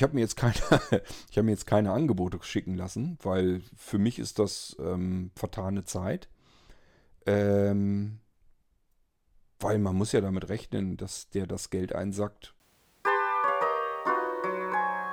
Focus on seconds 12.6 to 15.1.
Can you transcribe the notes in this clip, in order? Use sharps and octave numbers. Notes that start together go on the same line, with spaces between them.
G4 B4 A5 C6
C#5 F5
A#4 D#5 A#5
D#4 F4 F#4 B4
F#3
C5 G#5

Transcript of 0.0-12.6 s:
Ich habe mir jetzt keine, mir jetzt keine Angebote schicken lassen, weil für mich ist das ähm, vertane Zeit. Ähm, weil man muss ja damit rechnen, dass der das Geld einsackt.